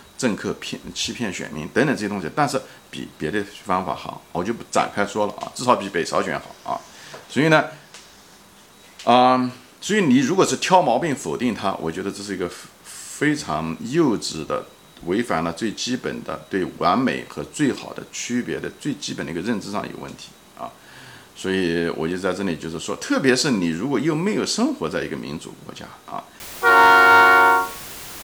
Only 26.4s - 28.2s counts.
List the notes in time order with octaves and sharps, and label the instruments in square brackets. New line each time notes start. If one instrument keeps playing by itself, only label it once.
[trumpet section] C#4 F4 F#4 A#4 A#5 C#6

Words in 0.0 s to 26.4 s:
政客骗欺骗选民等等这些东西。但是比别的方法好，我就不展开说了啊，至少比北朝鲜好啊。所以呢，啊，所以你如果是挑毛病否定它，我觉得这是一个非常幼稚的，违反了最基本的对完美和最好的区别的最基本的一个认知上有问题啊。所以我就在这里，就是说，特别是你如果又没有生活在一个民主国家啊，